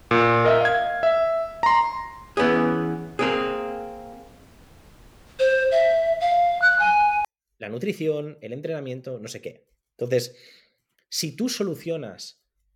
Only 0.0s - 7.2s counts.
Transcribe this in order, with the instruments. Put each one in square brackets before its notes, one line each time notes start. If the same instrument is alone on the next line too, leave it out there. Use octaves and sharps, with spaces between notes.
[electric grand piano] A#2
A#4 D#5 E5
F5 G#6
E5
A#5 C6
[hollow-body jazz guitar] E3 B3 C#4 G#4
A#3 C4 G#4
[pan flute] C5
E5
F5
F#6
G#5